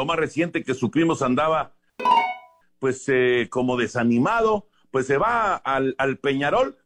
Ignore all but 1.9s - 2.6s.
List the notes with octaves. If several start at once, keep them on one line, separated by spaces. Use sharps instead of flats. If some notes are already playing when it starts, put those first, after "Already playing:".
B4
B5
A#5
F#5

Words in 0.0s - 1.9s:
más reciente que supimos andaba